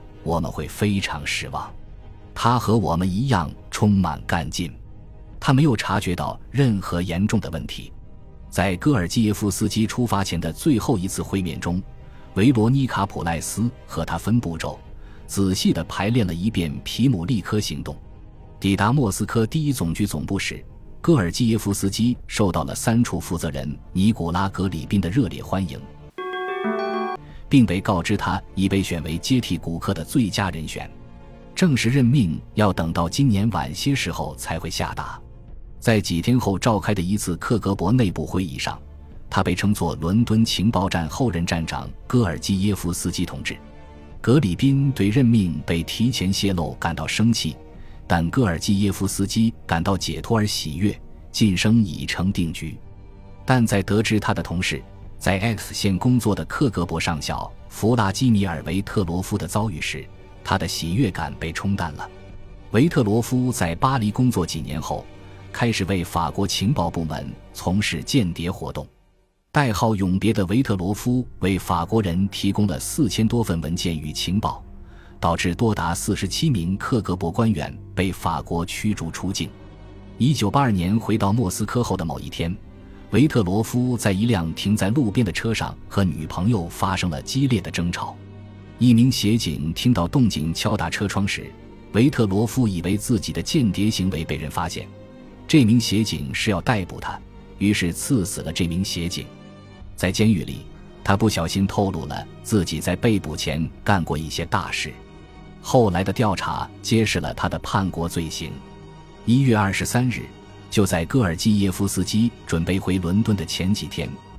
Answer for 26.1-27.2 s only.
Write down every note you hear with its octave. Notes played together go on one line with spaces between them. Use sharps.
F#4
F#4
G4
A3
G5
F#4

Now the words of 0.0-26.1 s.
我们会非常失望。他和我们一样充满干劲。”他没有察觉到任何严重的问题。在戈尔基耶夫斯基出发前的最后一次会面中，维罗妮卡·普赖斯和他分步骤，仔细地排练了一遍皮姆利科行动。抵达莫斯科第一总局总部时，戈尔基耶夫斯基受到了三处负责人尼古拉·格里宾的热烈欢迎，